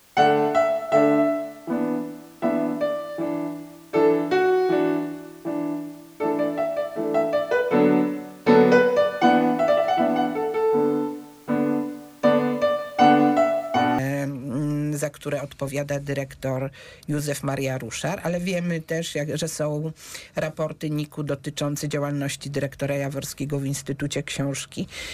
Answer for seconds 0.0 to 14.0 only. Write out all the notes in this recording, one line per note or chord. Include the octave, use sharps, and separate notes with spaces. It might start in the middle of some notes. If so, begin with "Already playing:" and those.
D3 A3 D4 F#5
E5
D3 A3 D4 E5
E3 B3 D4
E3 B3 D4 E5
D5
E3 D4
E3 D4 A4
F#4
E3 D4
E3 D4
E3 A3 D4 A4
D5
E5
D5
E3 A3 D4
E5
D5
B4
D3 F#3 B3 D4 A4
D3 F#3 B3 D4 A4
B4
D5
E3 B3 D4 F#5
E5
D5
E5
F#5
E3 B3 D4 E5
F#5
A4
A4
D3 B3 D4
D3 B3 D4
D3 B3 D4 D5
D5
D3 B3 D4 F#5
E5
B2 B3 D4 F#5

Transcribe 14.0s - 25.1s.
mm, za które odpowiada dyrektor Józef Maria Ruszar, ale wiemy też, jak, że są raporty NIK-u dotyczące działalności dyrektora Jaworskiego w Instytucie Książki.